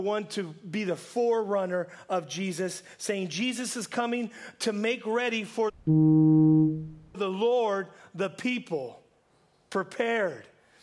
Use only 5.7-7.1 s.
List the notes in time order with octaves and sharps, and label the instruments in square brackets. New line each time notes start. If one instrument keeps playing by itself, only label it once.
[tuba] D#3